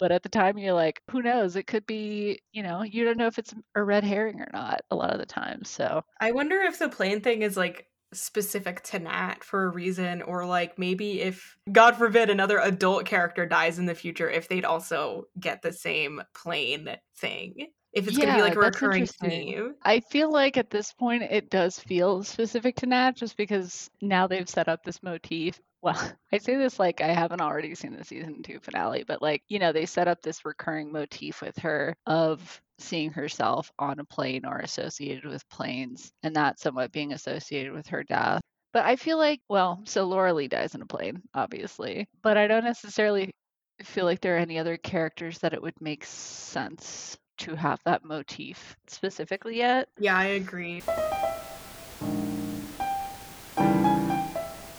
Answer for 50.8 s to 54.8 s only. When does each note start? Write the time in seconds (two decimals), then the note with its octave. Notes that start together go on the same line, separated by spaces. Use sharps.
50.88 E5
50.98 D#5
51.12 G5
51.23 E5
52.01 A#1 G#2 D#3 G#3
52.80 G5
53.57 D#2 C#3 E3 G3 G5
53.84 G#5
54.10 G5
54.36 E5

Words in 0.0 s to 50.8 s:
But at the time, you're like, who knows? It could be, you know, you don't know if it's a red herring or not a lot of the time. So I wonder if the plane thing is like specific to Nat for a reason, or like maybe if, God forbid, another adult character dies in the future, if they'd also get the same plane thing if it's yeah, going to be like a recurring theme. I feel like at this point it does feel specific to Nat just because now they've set up this motif. Well, I say this like I haven't already seen the season two finale, but like, you know, they set up this recurring motif with her of seeing herself on a plane or associated with planes and that somewhat being associated with her death. But I feel like, well, so Laura Lee dies in a plane, obviously, but I don't necessarily feel like there are any other characters that it would make sense to have that motif specifically yet. Yeah, I agree.